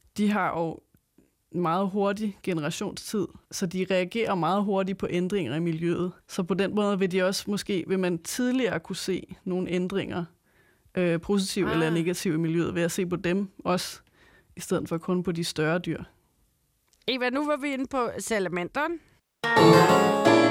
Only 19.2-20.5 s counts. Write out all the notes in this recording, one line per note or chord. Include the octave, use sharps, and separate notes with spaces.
A#3
A#1 D3 E3 A4
G#2 F3 F#3 C5
G#3 C#4
A#2 C#3 D4 E4